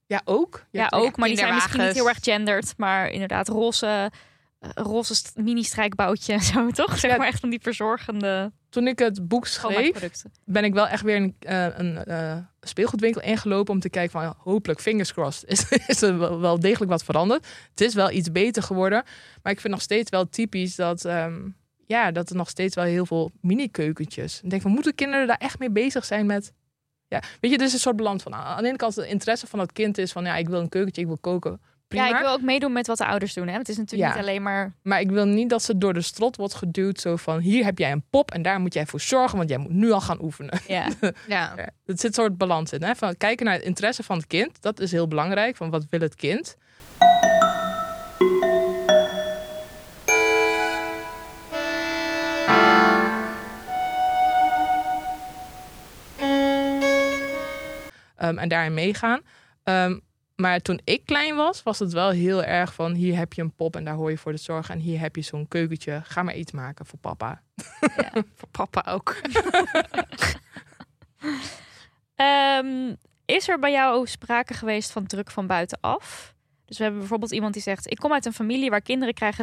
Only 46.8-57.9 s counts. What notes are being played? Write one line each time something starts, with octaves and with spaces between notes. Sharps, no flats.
F5
E5
E6
F#4
E5
D#5
E4 A4 F#5 G#5 F#6 D7
D4 E4
E3 G3 A3 F4 F#5
D#4 F#5
C#4
C#5
D#4